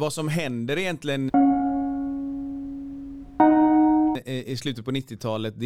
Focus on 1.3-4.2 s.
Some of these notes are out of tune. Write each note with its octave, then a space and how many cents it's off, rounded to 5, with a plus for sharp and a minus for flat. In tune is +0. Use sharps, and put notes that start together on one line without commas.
C#4 +0 F#5 -45
D#4 -10 F#5 +0 A#5 +0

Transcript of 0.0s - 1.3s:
vad som händer egentligen